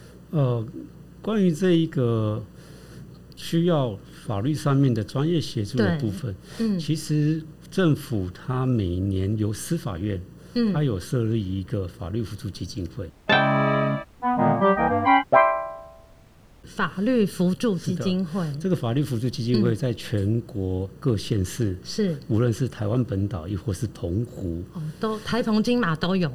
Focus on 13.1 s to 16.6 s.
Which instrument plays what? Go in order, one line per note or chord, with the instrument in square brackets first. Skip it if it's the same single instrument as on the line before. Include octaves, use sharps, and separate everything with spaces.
[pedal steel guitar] C#3 G#3 [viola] E4 D5 [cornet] D#5 [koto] G5 A5
[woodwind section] B3
A#2 D3 D#3 G#3 A#3 B3
F#3 G3 G4
C2 E3 A#3 D#5 G5
G2 A#3
C#4 G5 B5 C6
[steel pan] D5 E5 G5 B5 C6 D6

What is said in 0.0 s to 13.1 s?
呃。关于这一个需要法律上面的专业协助的部分，嗯，其实政府它每年由司法院。嗯，他有设立一个法律辅助基金会。